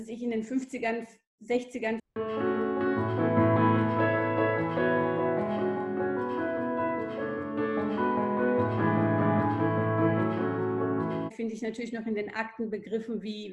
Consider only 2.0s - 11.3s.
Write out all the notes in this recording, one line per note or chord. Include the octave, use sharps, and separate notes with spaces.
A3
C#4 F#4
A3
C#4 F#4
A2
E3 B3 E4 A4
A2
E3 B3 E4 A4
B3
E4 A4 C#5 E5
B3
E4 A4 C#5 E5
E3
B3 F#4 C#5 E5
E3
B3 F#4 C#5 E5
G#3
C#4 F#4
G#3
C#4 F#4
B3
E4 B4 E5
B3
E4 B4 E5
A3
D4 A4 C#5
A3
D4 A4 C#5
G#3
B3 F#4 B4
G#3
B3 F#4 B4
A2
E3 G#3 D4 G#4
A2
E3 G#3 D4 G#4
A2
E3 A3 E4
A2
E3 A3 E4
F#3
A3 C#4 F#4
F#3
A3 C#4 F#4
E3